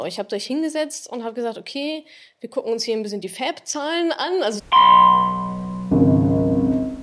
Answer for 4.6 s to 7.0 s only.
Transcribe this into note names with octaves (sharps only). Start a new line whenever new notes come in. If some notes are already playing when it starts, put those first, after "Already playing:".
B1 B5 C6
G#1 C#2